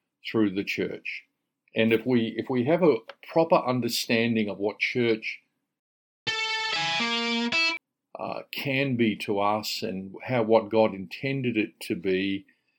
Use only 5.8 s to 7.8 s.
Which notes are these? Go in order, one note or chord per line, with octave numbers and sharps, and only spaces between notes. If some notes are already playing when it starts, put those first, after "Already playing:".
A4
E5 G#5
A#3
E4